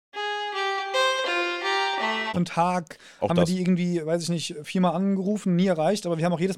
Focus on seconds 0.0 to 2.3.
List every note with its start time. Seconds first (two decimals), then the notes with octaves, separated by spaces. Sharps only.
0.14 G#4
0.54 G4
0.93 C5
1.26 F4
1.62 G4 A#5
2.00 A3 E5